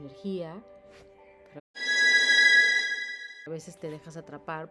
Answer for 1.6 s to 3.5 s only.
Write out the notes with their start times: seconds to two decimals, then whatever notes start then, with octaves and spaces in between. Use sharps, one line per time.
1.79 G#6 B6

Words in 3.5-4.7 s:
a veces te dejas atrapar